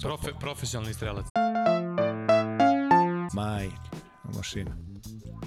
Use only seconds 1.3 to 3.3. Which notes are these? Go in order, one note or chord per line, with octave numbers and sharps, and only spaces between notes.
A3 F5
F5
F3 E5
A2 D5
A2 E5
C#4 F5
F3 A5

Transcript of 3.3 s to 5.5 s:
Majke, mašina.